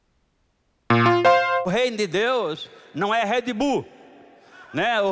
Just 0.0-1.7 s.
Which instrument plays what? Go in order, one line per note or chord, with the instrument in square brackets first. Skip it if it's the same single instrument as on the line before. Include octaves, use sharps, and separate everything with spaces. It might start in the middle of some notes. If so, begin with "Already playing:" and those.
[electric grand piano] A#2
F4
C5 F5 C6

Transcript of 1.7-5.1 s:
reino de Deus não é Red Bull. Né? O